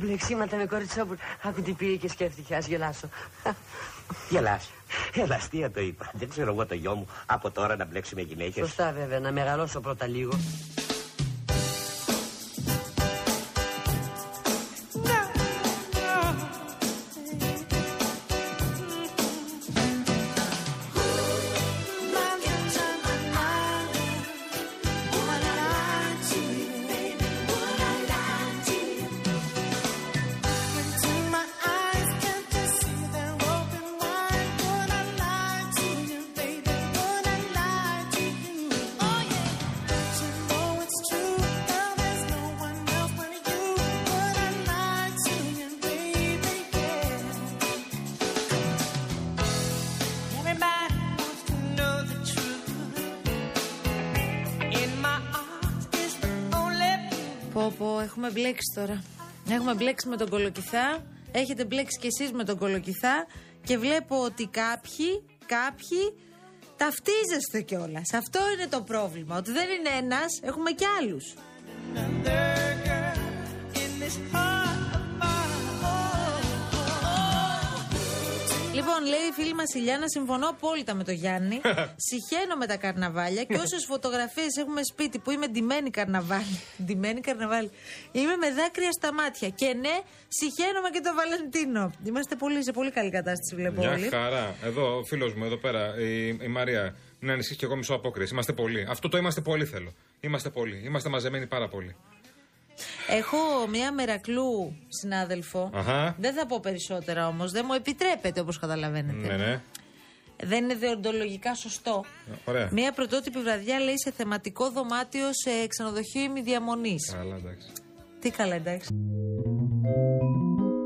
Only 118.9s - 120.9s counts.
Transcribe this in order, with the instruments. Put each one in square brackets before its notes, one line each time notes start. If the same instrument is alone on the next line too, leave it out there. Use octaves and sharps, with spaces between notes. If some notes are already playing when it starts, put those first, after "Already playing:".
Already playing: [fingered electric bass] G#2 [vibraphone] E4
[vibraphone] A4 C5
[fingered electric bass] B2
[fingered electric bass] A#2 [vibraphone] B3
[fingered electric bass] B2
A#2
[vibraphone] D#4 G4 C5 E5
[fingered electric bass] C3
[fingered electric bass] C3 [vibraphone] B3
[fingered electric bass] E3
F3
[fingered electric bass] G3 [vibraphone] D#4 G#4 C5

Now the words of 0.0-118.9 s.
Μπλεξίματα με κοριτσόπουλ. Άκου τι πήγε και σκέφτηκε, ας γελάσω. Γελάς. Ελαστία το είπα. Δεν ξέρω εγώ το γιο μου από τώρα να μπλέξει με γυναίκες. Σωστά βέβαια, να μεγαλώσω πρώτα λίγο. Έχουμε μπλέξει τώρα. Έχουμε μπλέξει με τον κολοκυθά. Έχετε μπλέξει κι εσείς με τον κολοκυθά. Και βλέπω ότι κάποιοι, κάποιοι ταυτίζεστε κιόλας. Αυτό είναι το πρόβλημα. Ότι δεν είναι ένας, έχουμε κι άλλους. Λοιπόν, λέει η φίλη μας η Λιάννα, συμφωνώ απόλυτα με τον Γιάννη. Συχαίνω με τα καρναβάλια και όσες φωτογραφίες έχουμε σπίτι που είμαι ντυμένη καρναβάλι. ντυμένη καρναβάλι. Είμαι με δάκρυα στα μάτια. Και ναι, συχαίνομαι και το Βαλεντίνο. Είμαστε πολύ, σε πολύ καλή κατάσταση, βλέπω Μια όλοι. χαρά. Εδώ, ο φίλος μου, εδώ πέρα, η, η Μαρία. Μην ανησυχείς και εγώ μισό απόκριση. Είμαστε πολλοί. Αυτό το είμαστε πολύ θέλω. Είμαστε πολλοί. Είμαστε μαζεμένοι πάρα πολύ. Έχω μία μερακλού συνάδελφο. Αχα. Δεν θα πω περισσότερα όμως. Δεν μου επιτρέπεται όπως καταλαβαίνετε. Ναι, ναι. Δεν είναι δεοντολογικά σωστό. Ωραία. Μία πρωτότυπη βραδιά λέει σε θεματικό δωμάτιο σε ξενοδοχείο ημιδιαμονής. Καλά, εντάξει. Τι καλά, εντάξει.